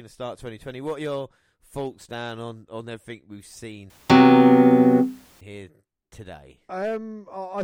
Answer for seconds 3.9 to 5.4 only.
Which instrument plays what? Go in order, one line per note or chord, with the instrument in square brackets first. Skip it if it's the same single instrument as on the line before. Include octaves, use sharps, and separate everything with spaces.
[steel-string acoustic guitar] C3 F#3 B3